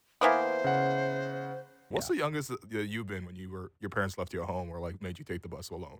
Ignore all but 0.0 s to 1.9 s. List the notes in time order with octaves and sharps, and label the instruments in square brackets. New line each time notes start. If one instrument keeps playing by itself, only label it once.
[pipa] E3 A#3 B3 [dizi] C5
[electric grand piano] C#3 F#5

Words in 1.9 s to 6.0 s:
What's the youngest that you've been when you were your parents left you at home or like made you take the bus alone?